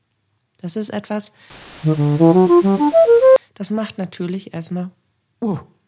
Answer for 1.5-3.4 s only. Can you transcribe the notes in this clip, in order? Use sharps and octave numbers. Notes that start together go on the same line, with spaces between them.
D#3
D3
E3
F#3
F4
G3
D4
E5
A#4
C5